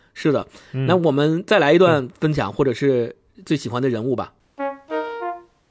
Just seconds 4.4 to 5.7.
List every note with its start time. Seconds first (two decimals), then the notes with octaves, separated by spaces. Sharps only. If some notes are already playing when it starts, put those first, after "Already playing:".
4.59 C#4
4.90 D#4 A#4
5.21 F4